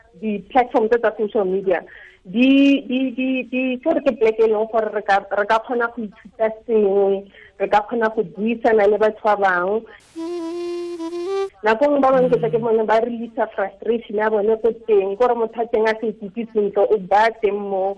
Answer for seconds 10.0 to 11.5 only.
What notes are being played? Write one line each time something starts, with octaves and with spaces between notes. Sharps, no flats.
E4
F4
E4
F4
E4
F4
G4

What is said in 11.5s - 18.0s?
Nako ngwe ba bangwe ke ke bone ba frustration ya bone ko teng motho a teng a sa ikutlwe sentle o ba teng